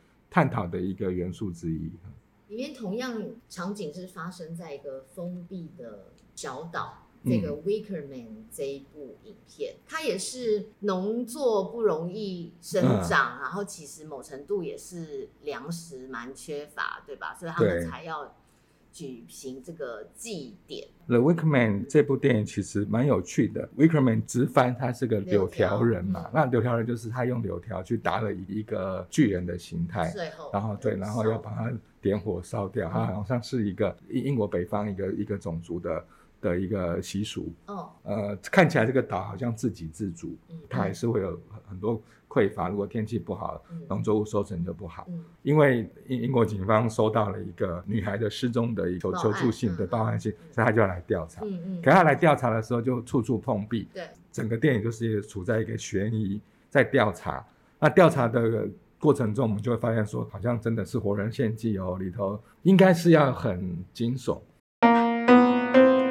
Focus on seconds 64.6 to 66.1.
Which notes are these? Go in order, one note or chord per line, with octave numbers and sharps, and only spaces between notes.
A#3
B3
C4